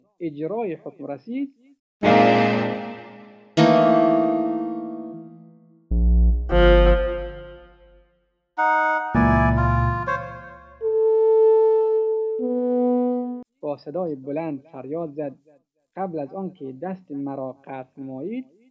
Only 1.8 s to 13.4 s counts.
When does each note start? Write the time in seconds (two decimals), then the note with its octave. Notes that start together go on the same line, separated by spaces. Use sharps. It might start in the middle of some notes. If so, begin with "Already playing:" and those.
2.03 A#2 G#3 C4 D4 D#4 A#4 F5
3.57 E3 A3 A#3 D#4
5.91 A#1
6.51 G1 F3
8.58 D#4 F#5
9.15 C#2 A#2 E3 E4 D5 G#5
9.57 F4
10.07 C5 C#5
10.83 A4
12.40 B3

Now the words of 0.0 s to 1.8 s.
اجرای حکم رسید